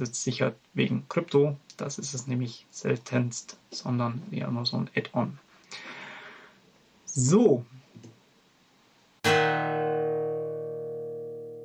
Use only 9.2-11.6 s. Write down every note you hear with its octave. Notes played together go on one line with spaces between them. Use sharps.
A#2 D#3 F#4 C5 E5